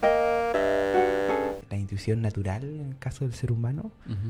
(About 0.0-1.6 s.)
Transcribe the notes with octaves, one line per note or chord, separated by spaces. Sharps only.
A#3 A#4 D#5 G5
G2 D#5 E5
F#4 F#5
C#4 G#4 A4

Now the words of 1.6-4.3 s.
La intuición natural en el caso del ser humano,